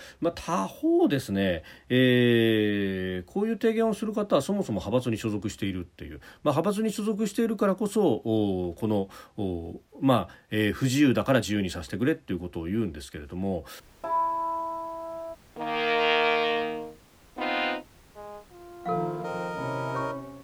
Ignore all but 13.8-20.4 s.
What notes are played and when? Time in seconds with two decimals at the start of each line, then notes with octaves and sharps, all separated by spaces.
14.04 E4 A5
15.58 D#3 A#3
17.37 B3 C4 D#4 F4 B4
18.16 G#3
18.52 F4
18.86 D#3 F3 A#3 E4 A4 F5
19.23 C4 A#4 D#5
19.58 C3 C#4 E4
19.95 C#5 C#6